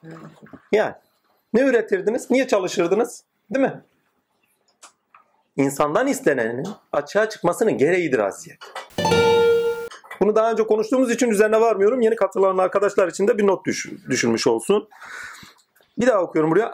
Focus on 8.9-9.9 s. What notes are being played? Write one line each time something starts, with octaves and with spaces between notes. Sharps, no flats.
D5
A5
A#4